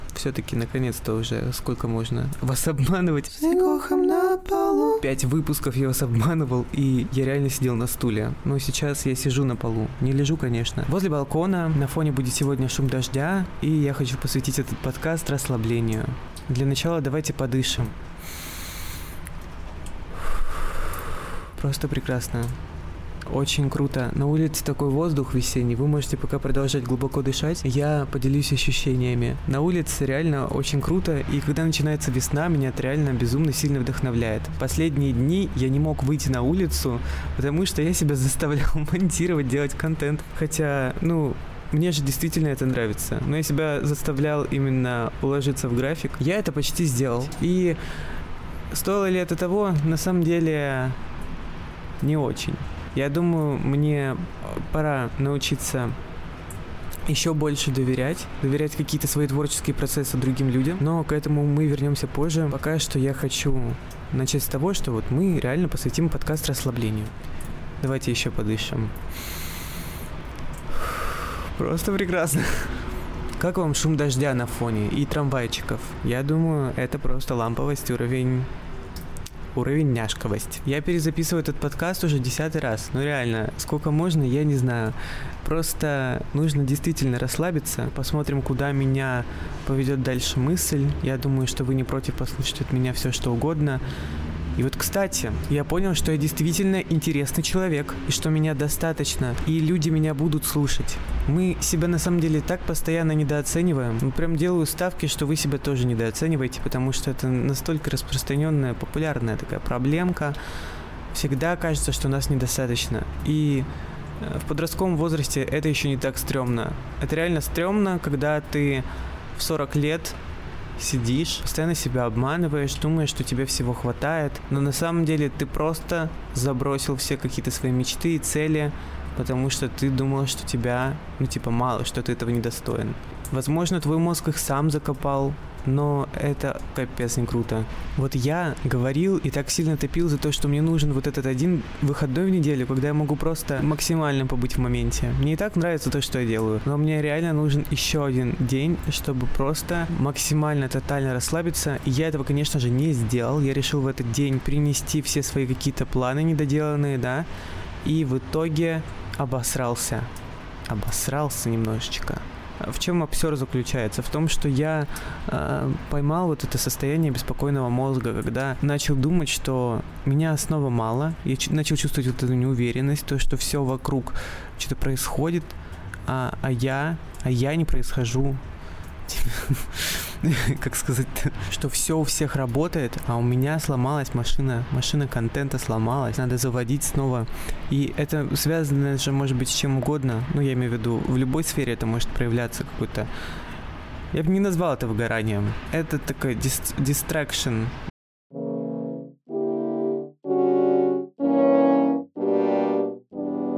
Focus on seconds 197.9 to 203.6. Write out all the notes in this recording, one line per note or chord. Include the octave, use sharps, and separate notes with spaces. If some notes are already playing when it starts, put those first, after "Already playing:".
C#3 E3 A#3
D3 A#3 E4 G4
D3 G3 C#4 F#4
G2 E3 A#3 C#4
B2 G3 A#3 D4 G4
E2 B2 G3 B3 D4